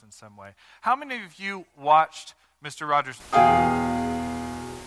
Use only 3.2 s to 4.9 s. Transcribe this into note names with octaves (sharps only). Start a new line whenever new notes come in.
E2 B2 G#4 F5 G5 D#6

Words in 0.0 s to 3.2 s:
in some way. How many of you watched Mr. Rogers'